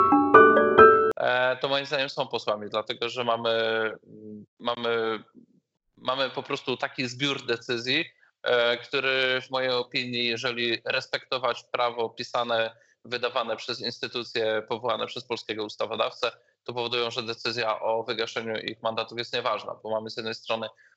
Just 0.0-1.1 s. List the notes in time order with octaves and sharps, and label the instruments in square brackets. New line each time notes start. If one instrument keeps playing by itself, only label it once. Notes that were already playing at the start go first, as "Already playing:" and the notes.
Already playing: [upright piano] C#6 E6
[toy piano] D4
[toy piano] A4 [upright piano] D6 F#6
[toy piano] D5
[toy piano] A4 [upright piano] E6 G6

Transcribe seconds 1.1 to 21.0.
to moim zdaniem są posłami, dlatego że mamy, mamy, mamy po prostu taki zbiór decyzji, e, który w mojej opinii, jeżeli respektować prawo pisane, wydawane przez instytucje powołane przez polskiego ustawodawcę, to powodują, że decyzja o wygaszeniu ich mandatów jest nieważna, bo mamy z jednej strony